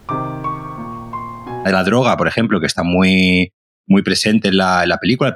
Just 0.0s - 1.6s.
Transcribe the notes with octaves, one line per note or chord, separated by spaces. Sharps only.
C3 D#3 D6
C#6
A#2
C6
B2 G#5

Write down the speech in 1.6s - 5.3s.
de la droga, por ejemplo, que está muy, muy presente en la, en la película. El